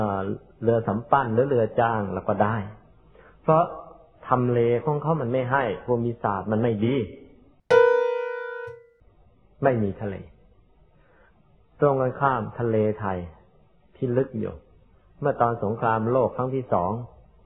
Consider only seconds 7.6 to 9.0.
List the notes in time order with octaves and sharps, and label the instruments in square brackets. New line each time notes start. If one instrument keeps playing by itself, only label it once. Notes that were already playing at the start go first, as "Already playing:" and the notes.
[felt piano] A#4 B4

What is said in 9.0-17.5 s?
ไม่มีทะเลตรงกันข้ามทะเลไทยที่ลึกอยู่เมื่อตอนสงครามโลกครั้งที่สอง